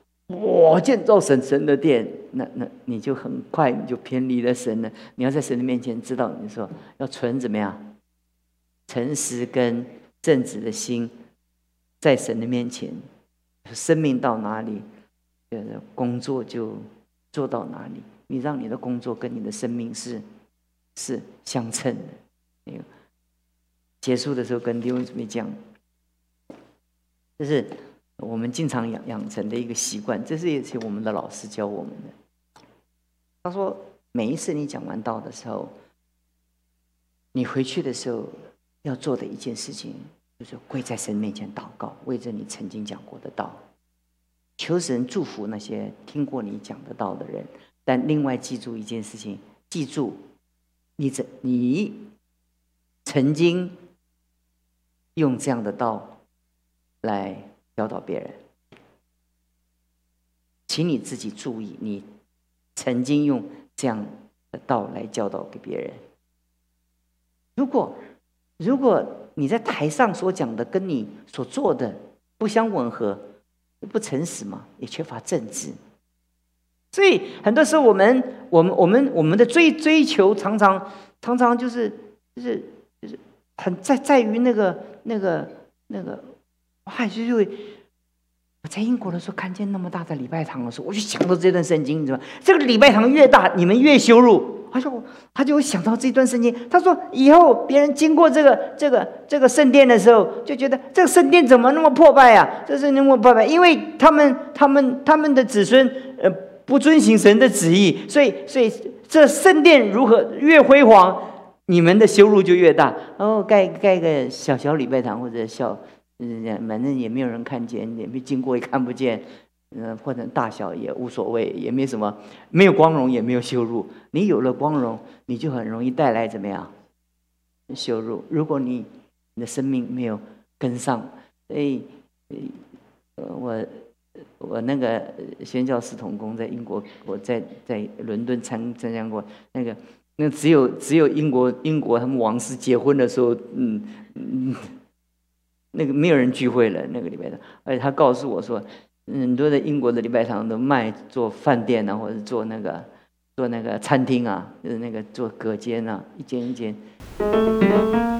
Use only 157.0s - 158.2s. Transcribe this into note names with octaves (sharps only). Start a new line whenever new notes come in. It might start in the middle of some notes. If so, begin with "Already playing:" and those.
G#3
A3
A3
G3
G#3
A3
A#3